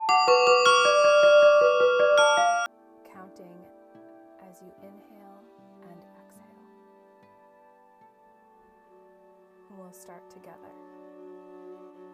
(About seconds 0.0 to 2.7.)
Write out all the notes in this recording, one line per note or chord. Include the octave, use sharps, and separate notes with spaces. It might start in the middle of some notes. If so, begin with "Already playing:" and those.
Already playing: A5
F#5 D6
B4 C#6
B4 D6
C#6 F6
D5
D5
D5
D5
B4
B4
D5
A5 F6
F5